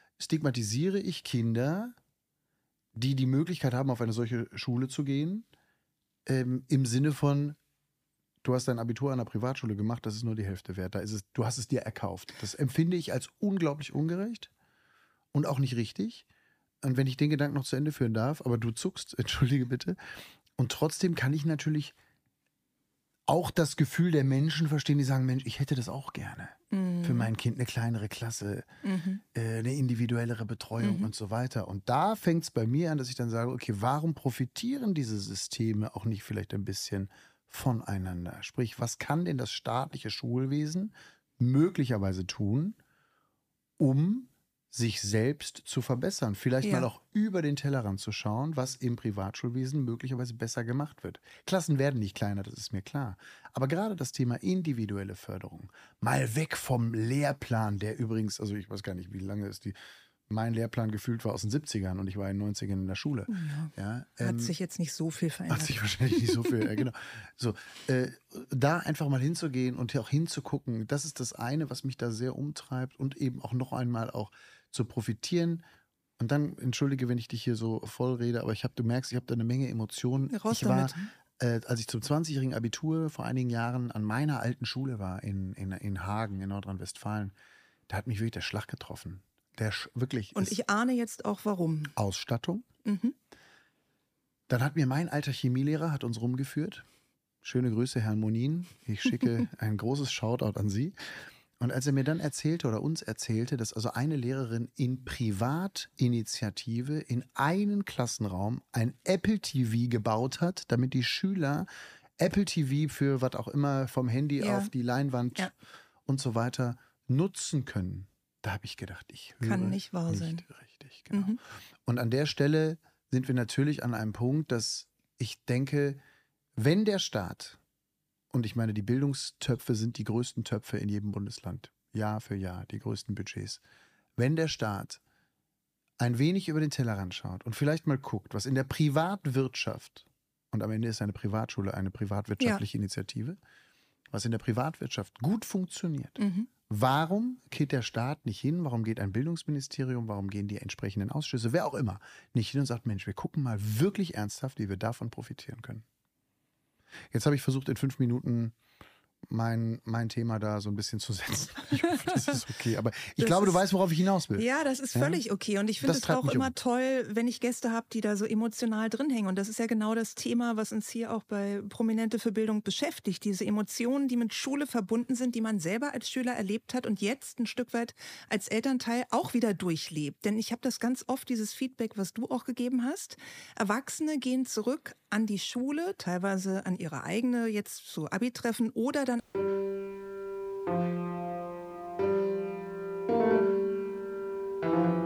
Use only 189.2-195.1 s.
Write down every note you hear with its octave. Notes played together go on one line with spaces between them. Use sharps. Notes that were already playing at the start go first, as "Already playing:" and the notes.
G3
F3
G3
A#3
A3
G3
E3
F3
E3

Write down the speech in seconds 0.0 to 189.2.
stigmatisiere ich Kinder, die die Möglichkeit haben, auf eine solche Schule zu gehen, ähm, im Sinne von, du hast dein Abitur an einer Privatschule gemacht, das ist nur die Hälfte wert. Da ist es, du hast es dir erkauft. Das empfinde ich als unglaublich ungerecht und auch nicht richtig. Und wenn ich den Gedanken noch zu Ende führen darf, aber du zuckst, entschuldige bitte. Und trotzdem kann ich natürlich auch das Gefühl der Menschen verstehen, die sagen, Mensch, ich hätte das auch gerne. Mhm. Für mein Kind eine kleinere Klasse, mhm. äh, eine individuellere Betreuung mhm. und so weiter. Und da fängt es bei mir an, dass ich dann sage, okay, warum profitieren diese Systeme auch nicht vielleicht ein bisschen voneinander? Sprich, was kann denn das staatliche Schulwesen möglicherweise tun, um sich selbst zu verbessern. Vielleicht ja. mal auch über den Tellerrand zu schauen, was im Privatschulwesen möglicherweise besser gemacht wird. Klassen werden nicht kleiner, das ist mir klar. Aber gerade das Thema individuelle Förderung, mal weg vom Lehrplan, der übrigens, also ich weiß gar nicht, wie lange ist die, mein Lehrplan gefühlt war aus den 70ern und ich war in den 90ern in der Schule. Ja. ja hat ähm, sich jetzt nicht so viel verändert. Hat sich wahrscheinlich nicht so viel, ja, genau. So, äh, da einfach mal hinzugehen und auch hinzugucken, das ist das eine, was mich da sehr umtreibt und eben auch noch einmal auch zu profitieren. Und dann, entschuldige, wenn ich dich hier so voll rede, aber ich habe, du merkst, ich habe da eine Menge Emotionen. Raus ich war, äh, als ich zum 20-jährigen Abitur vor einigen Jahren an meiner alten Schule war in, in, in Hagen in Nordrhein-Westfalen, da hat mich wirklich der Schlag getroffen. Der wirklich. Und ich ahne jetzt auch warum. Ausstattung. Mhm. Dann hat mir mein alter Chemielehrer hat uns rumgeführt. Schöne Grüße, Herrn Monin. Ich schicke ein großes Shoutout an Sie. Und als er mir dann erzählte oder uns erzählte, dass also eine Lehrerin in Privatinitiative in einen Klassenraum ein Apple TV gebaut hat, damit die Schüler Apple TV für was auch immer vom Handy ja. auf die Leinwand ja. und so weiter nutzen können. Da habe ich gedacht, ich höre Kann nicht wahr nicht sein. Richtig, genau. Mhm. Und an der Stelle sind wir natürlich an einem Punkt, dass ich denke, wenn der Staat, und ich meine, die Bildungstöpfe sind die größten Töpfe in jedem Bundesland, Jahr für Jahr, die größten Budgets, wenn der Staat ein wenig über den Tellerrand schaut und vielleicht mal guckt, was in der Privatwirtschaft, und am Ende ist eine Privatschule eine privatwirtschaftliche ja. Initiative, was in der Privatwirtschaft gut funktioniert, mhm Warum geht der Staat nicht hin? Warum geht ein Bildungsministerium? Warum gehen die entsprechenden Ausschüsse, wer auch immer, nicht hin und sagt, Mensch, wir gucken mal wirklich ernsthaft, wie wir davon profitieren können. Jetzt habe ich versucht, in fünf Minuten mein, mein Thema da so ein bisschen zu setzen. Ich hoffe, das ist okay. Aber ich das glaube, du weißt, worauf ich hinaus will. Ja, das ist völlig ja? okay. Und ich finde es auch immer um. toll, wenn ich Gäste habe, die da so emotional drin hängen. Und das ist ja genau das Thema, was uns hier auch bei Prominente für Bildung beschäftigt. Diese Emotionen, die mit Schule verbunden sind, die man selber als Schüler erlebt hat und jetzt ein Stück weit als Elternteil auch wieder durchlebt. Denn ich habe das ganz oft, dieses Feedback, was du auch gegeben hast. Erwachsene gehen zurück an die Schule, teilweise an ihre eigene, jetzt so Abi-Treffen oder dann